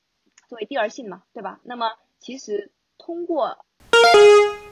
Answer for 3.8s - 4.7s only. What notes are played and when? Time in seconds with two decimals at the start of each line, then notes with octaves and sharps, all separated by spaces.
3.93 A#4
4.04 F5
4.14 G#4